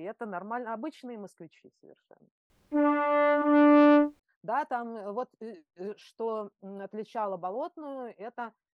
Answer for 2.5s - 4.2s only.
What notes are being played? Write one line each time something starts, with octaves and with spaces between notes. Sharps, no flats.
D4
D4